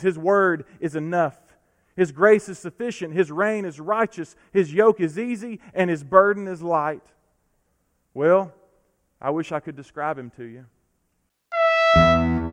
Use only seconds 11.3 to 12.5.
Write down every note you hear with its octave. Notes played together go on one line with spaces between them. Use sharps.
E5
E2